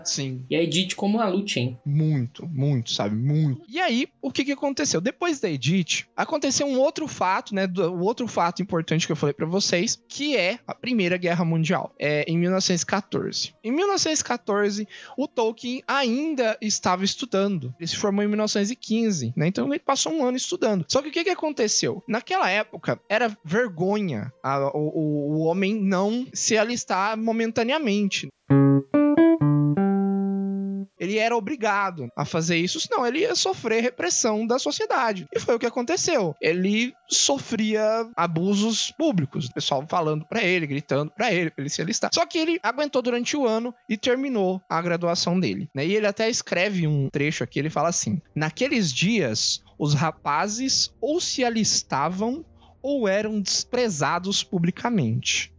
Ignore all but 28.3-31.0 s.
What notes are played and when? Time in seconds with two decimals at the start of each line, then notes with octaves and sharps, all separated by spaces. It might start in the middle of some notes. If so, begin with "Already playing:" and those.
28.50 C#3
28.94 D4
29.17 E4
29.41 D3
29.77 G3